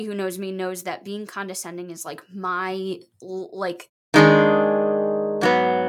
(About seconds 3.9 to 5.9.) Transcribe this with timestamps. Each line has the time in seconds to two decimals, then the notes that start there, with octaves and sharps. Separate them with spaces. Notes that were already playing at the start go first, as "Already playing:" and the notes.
4.14 D#3 G#3 D4 G#4
5.41 G#2 F#3 B3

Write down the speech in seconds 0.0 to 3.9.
who knows me knows that being condescending is like my like